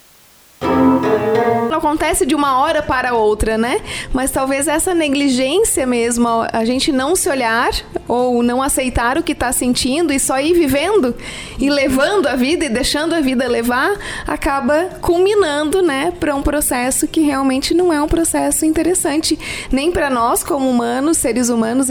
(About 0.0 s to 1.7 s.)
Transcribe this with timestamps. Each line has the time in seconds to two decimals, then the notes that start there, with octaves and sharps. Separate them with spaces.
0.61 F2 C3 E4
1.03 G#3 A3
1.35 A#3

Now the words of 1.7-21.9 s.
não acontece de uma hora para outra, né? Mas talvez essa negligência mesmo, a gente não se olhar ou não aceitar o que está sentindo e só ir vivendo e levando a vida e deixando a vida levar, acaba culminando, né, para um processo que realmente não é um processo interessante nem para nós como humanos, seres humanos